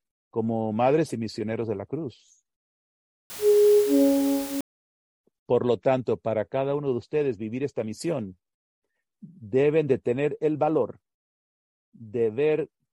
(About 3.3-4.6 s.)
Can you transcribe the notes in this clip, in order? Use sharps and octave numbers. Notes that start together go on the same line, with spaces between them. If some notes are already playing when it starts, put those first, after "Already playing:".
G#4
C#4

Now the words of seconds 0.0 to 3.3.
como madres y misioneros de la cruz.